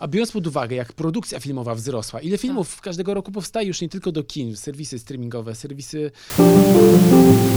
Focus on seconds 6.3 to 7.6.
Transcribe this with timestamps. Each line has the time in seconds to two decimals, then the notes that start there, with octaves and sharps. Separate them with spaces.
6.38 F3 D4 G4
6.56 G3
6.75 F4 A4
6.93 F3
7.11 C4 G4
7.29 A2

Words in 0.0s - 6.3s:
A biorąc pod uwagę, jak produkcja filmowa wzrosła, ile filmów Tak. każdego roku powstaje już nie tylko do kin, serwisy streamingowe, serwisy